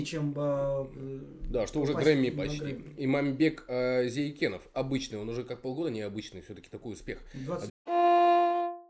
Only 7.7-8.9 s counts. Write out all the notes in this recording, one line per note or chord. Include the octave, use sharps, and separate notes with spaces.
F4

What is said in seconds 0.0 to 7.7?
чем... э, Да, что уже Грэмми на почти. Грэмми. Имамбек э, Зейкенов, обычный, он уже как полгода необычный, все-таки такой успех. 20